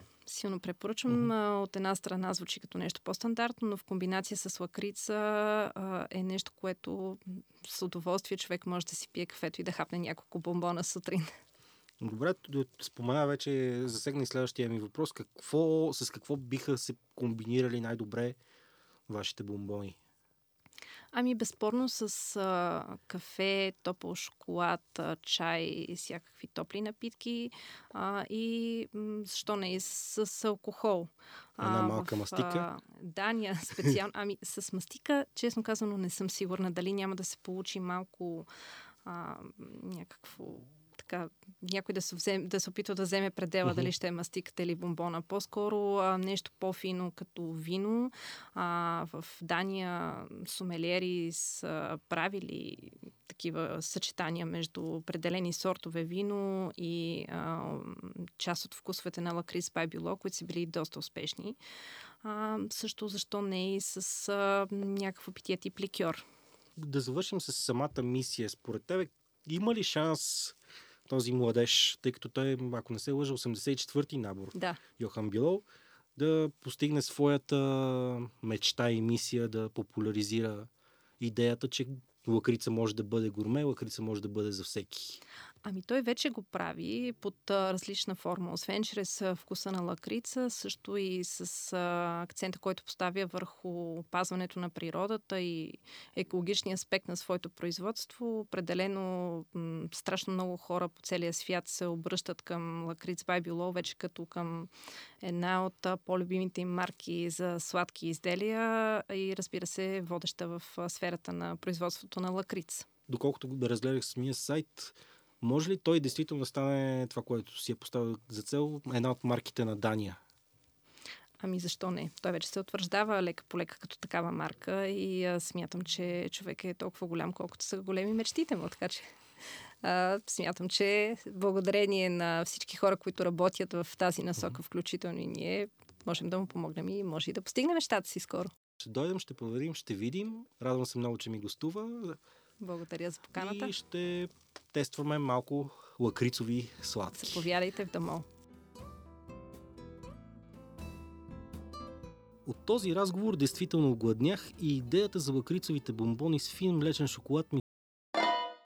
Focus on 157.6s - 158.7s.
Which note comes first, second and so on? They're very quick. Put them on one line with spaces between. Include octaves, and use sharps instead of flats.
D5 F5 B4 D#5